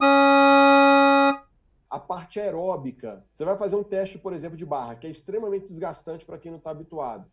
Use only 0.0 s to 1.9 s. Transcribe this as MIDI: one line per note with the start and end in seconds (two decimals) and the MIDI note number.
0.01 1.30 61
0.01 1.30 87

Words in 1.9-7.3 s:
A parte aeróbica. Você vai fazer um teste, por exemplo, de barra, que é extremamente desgastante para quem não está habituado.